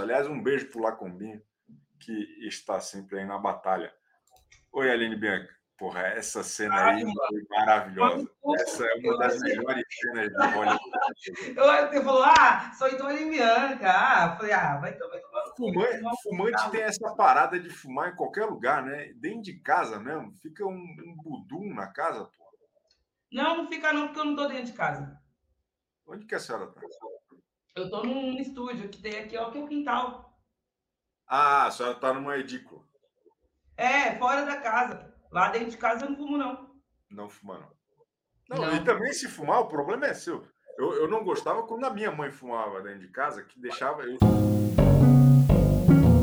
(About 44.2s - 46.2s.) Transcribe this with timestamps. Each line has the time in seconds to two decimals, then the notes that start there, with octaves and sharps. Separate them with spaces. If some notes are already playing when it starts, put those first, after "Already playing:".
44.21 G#2 B2 F3
44.78 F#1 G2 C#3
45.00 C#3 B3
45.49 G1 F3
45.88 D#3 F3 C#4
46.02 E2 A#2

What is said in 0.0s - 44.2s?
Aliás, um beijo para o Lacumbinho que está sempre aí na batalha. Oi, Aline Bianca. Porra, essa cena aí foi maravilhosa. Essa é uma das melhores cenas de Hollywood. Você falou, ah, sou Aline Bianca. Ah, falei, ah, vai tomar. Fumante, fumante tem essa parada de fumar em qualquer lugar, né? Dentro de casa mesmo. Fica um, um budum na casa, pô. Não, não fica não, porque eu não tô dentro de casa. Onde que a senhora tá? Eu tô num estúdio que tem aqui, ó, que é o quintal. Ah, a senhora está numa edícula. É, fora da casa. Lá dentro de casa eu não fumo, não. Não fuma, não. Não, não. e também se fumar, o problema é seu. Eu, eu não gostava quando a minha mãe fumava dentro de casa, que deixava, eu